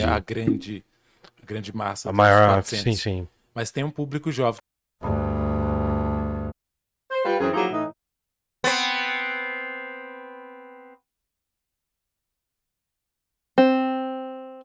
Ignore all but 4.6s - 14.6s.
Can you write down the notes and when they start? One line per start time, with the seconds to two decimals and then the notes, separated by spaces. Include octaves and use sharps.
5.02 D2 G2
7.11 C5
7.25 G3 F4 B4
7.40 F#2 E3 C4 G#4
7.54 F3 F#3 A#3 D#4 E4 G#4
7.71 A2 E3 D#4
8.64 B3 C4
13.58 C4